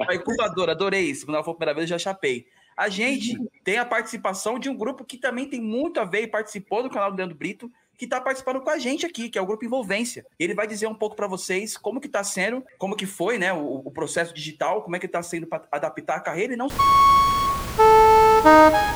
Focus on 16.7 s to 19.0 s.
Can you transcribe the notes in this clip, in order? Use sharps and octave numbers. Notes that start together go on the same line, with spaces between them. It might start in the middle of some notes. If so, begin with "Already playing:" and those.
C#6
A4
D#4
G#5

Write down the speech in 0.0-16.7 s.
Uma incubadora, adorei isso. Quando ela foi a primeira vez, eu já chapei. A gente tem a participação de um grupo que também tem muito a ver e participou do canal do Leandro Brito, que está participando com a gente aqui, que é o Grupo Envolvência. Ele vai dizer um pouco para vocês como que está sendo, como que foi, né, o, o processo digital, como é que está sendo para adaptar a carreira e não